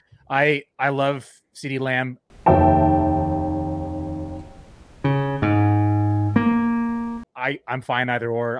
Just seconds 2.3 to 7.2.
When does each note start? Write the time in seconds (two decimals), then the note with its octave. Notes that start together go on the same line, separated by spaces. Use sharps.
2.46 F1 D#2 E5 G5 A5
5.04 C#3
5.42 G#2
6.36 A#3